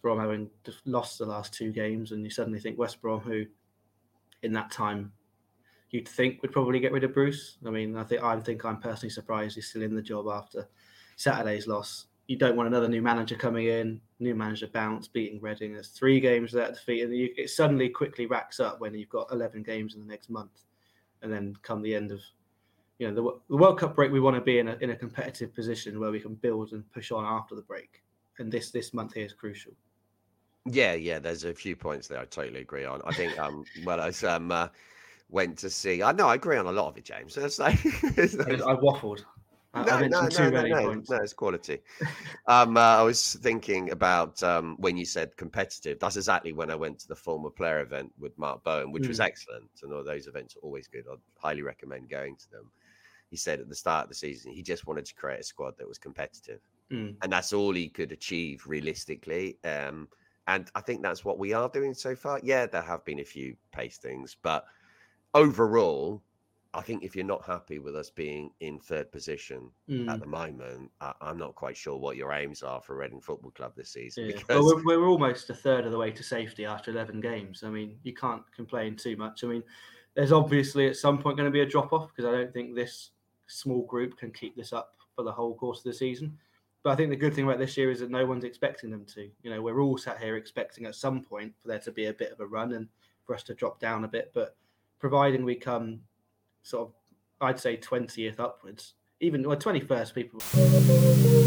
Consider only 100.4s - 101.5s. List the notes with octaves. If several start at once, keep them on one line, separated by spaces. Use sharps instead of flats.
C3 D#3 G3 C#5
C5
A#4